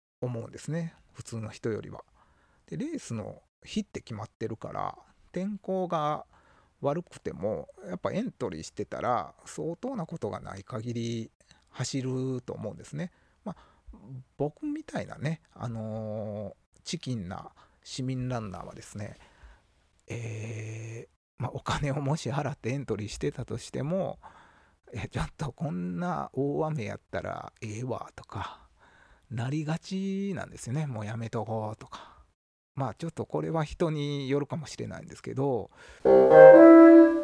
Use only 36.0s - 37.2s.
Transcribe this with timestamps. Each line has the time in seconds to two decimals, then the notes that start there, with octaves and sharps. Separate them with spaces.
36.05 C2
36.30 D#3 C5
36.53 D4 E4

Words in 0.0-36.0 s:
思うんですね普通の人よりは。でレースの日って決まってるから天候が悪くてもやっぱエントリーしてたら相当なことがない限り走ると思うんですね。まあ、僕みたいなね、あのー、チキンな市民ランナーはですね、えー、まあ、お金をもし払ってエントリーしてたとしても、えちょっとこんな大雨やったらええわとか、なりがちなんですよね。もうやめとこうとか。まあちょっとこれは人によるかもしれないんですけど、